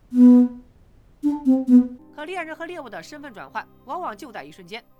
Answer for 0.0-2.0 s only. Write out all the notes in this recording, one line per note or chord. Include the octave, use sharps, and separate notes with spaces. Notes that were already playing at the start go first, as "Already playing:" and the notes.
B3
D4
C4
B3